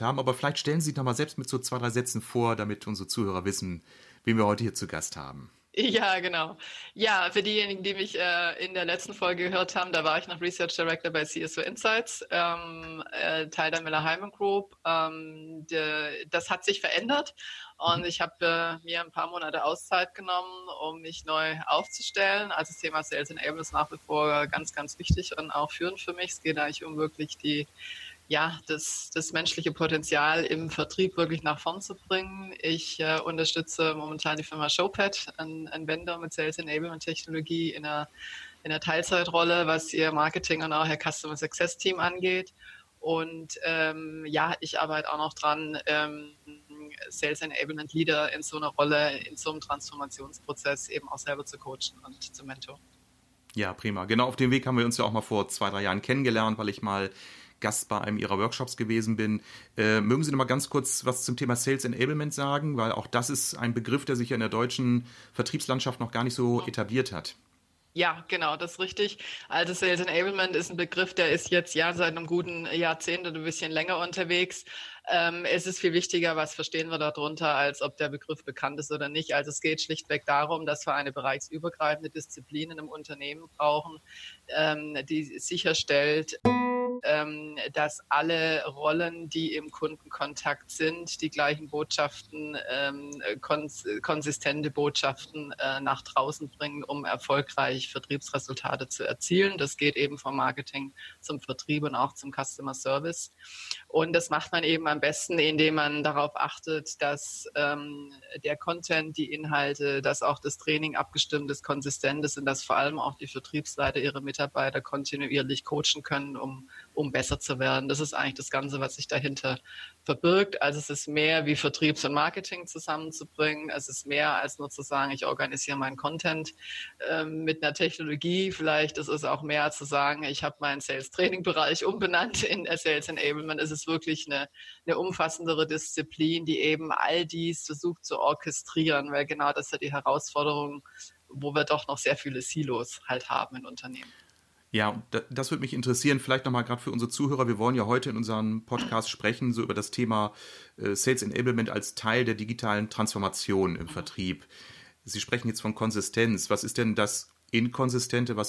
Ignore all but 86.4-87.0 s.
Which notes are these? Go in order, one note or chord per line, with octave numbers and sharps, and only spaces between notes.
B3